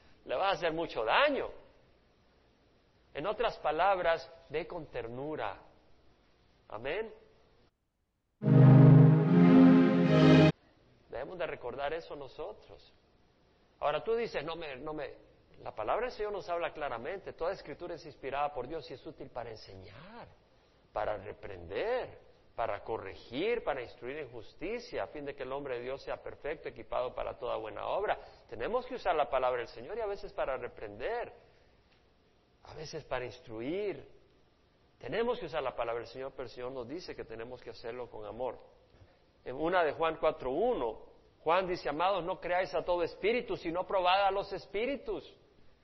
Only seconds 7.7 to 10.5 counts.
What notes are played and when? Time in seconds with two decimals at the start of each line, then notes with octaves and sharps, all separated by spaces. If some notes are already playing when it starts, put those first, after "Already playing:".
8.40 C3 D#3 G#3
9.21 F3 G#3 C4
10.01 F2 D#3 C4 G#4 D#5